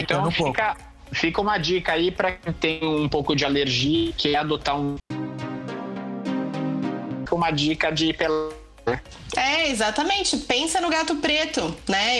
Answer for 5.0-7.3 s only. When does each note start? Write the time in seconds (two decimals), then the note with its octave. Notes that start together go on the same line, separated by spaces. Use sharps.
5.10 C3 G3 D#4
5.38 C3 G3 D#4
5.68 C3 G3 A#3
5.96 C3 G3 A#3
6.25 D#3 G3 C4 D#4
6.53 D#3 G3 C4 D#4
6.82 C3 G3 A#3 D#4
7.11 C3